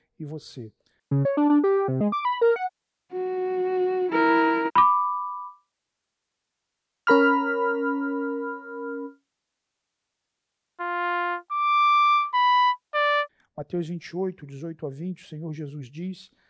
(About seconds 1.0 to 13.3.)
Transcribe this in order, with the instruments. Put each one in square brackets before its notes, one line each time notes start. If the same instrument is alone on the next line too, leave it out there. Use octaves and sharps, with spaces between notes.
[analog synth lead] C#3
C#5
D4
D4
G4
C3
G#3
D6
B5
A#4
F#5
[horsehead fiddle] F#4
E4 A#4
[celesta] B5 D6
[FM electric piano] C#4 A#4 B5 F6
[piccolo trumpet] F4
D6
B5
D5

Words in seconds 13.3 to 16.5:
Mateus 28, 18 a 20, o Senhor Jesus diz: